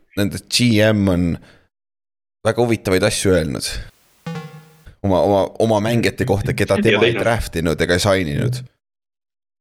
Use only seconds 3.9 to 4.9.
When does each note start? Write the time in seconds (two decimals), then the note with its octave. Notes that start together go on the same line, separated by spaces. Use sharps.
4.27 E3
4.35 D#3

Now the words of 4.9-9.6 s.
oma, oma, oma mängijate kohta, keda tema ei draft inud ega sign inud.